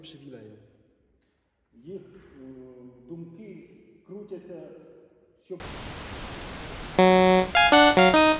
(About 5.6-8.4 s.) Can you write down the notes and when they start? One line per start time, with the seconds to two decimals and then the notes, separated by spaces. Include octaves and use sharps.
6.99 F#3
7.55 F5 G#5
7.72 D4 F#5
7.97 F#3 F5
8.14 D#4 D#6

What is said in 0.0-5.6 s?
przywileje. Їх е, думки крутяться, щоб